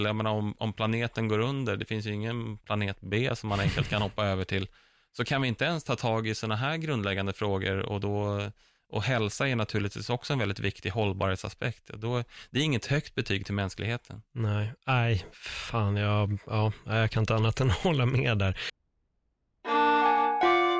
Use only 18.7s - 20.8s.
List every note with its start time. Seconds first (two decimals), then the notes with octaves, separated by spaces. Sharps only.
19.65 A#3 D4
20.02 F#5 G#5
20.41 F4 D5 F5 F#5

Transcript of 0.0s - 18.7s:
Jag menar om, om planeten går under, det finns ju ingen planet B som man enkelt kan hoppa över till, så kan vi inte ens ta tag i sådana här grundläggande frågor och då och hälsa är naturligtvis också en väldigt viktig hållbarhetsaspekt. Då, det är inget högt betyg till mänskligheten. Nej, nej, fan, jag, ja, jag kan inte annat än hålla med där.